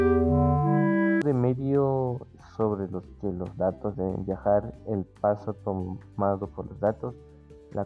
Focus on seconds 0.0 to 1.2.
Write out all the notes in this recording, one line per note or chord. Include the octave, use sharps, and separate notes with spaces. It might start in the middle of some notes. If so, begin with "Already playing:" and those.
Already playing: E2 G4
D3
G3 E4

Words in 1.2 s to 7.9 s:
de medio sobre los que los datos deben viajar, el paso tomado por los datos, la